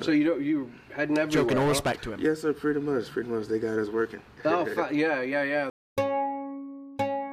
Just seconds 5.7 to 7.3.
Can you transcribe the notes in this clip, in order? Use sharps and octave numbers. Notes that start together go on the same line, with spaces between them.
C#4
C#4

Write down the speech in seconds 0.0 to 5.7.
So you don't you heading everywhere? Joking, all respect to him. Yes, sir. Pretty much. Pretty much. They got us working. Oh, fa- yeah, yeah, yeah.